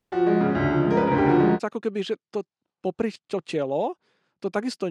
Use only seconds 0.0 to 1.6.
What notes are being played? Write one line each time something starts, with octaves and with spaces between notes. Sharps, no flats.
F3 F#4
G#3
C#3
D2
F3
G#3
A#4
C#3 B4
A#4
D2
G4
F3 F#4
G#3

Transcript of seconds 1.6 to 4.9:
sa ako keby, že to popriť to telo, to takisto